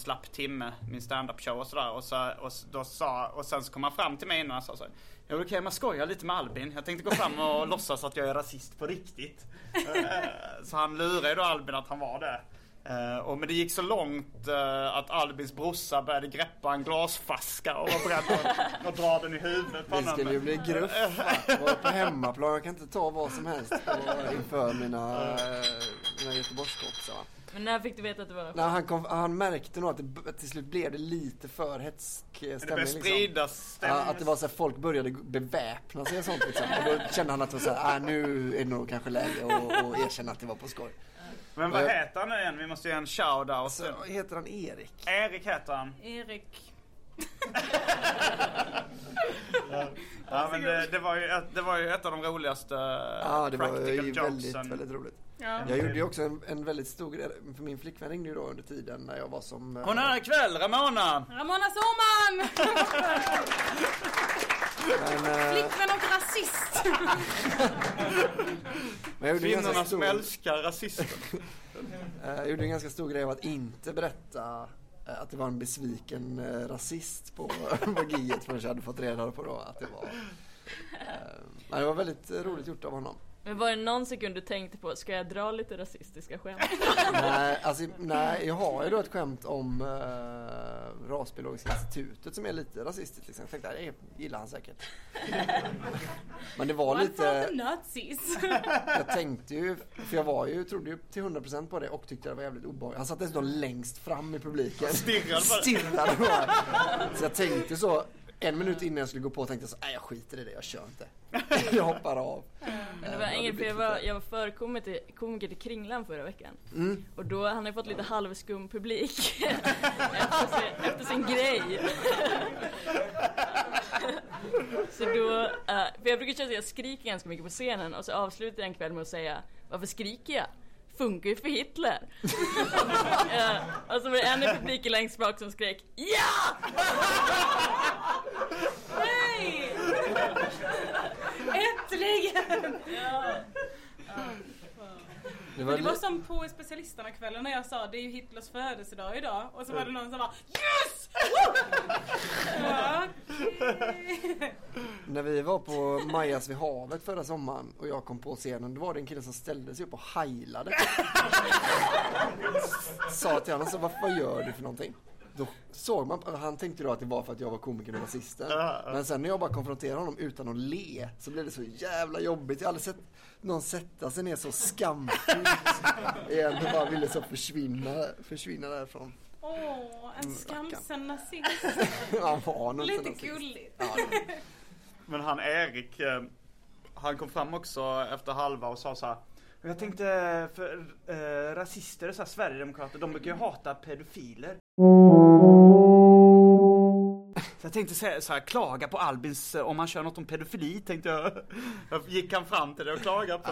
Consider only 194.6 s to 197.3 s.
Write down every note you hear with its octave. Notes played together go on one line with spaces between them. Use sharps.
F#3
E3
F#3
G3
G3